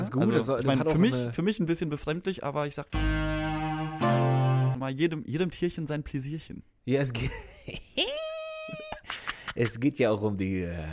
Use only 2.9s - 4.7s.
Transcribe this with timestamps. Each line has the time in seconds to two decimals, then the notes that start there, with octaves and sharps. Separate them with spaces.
2.94 G#1 D#3
4.01 C3 A3 F4 D5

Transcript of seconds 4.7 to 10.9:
immer, jedem, jedem Tierchen sein Pläsierchen. Ja, es geht. es geht ja auch um die äh,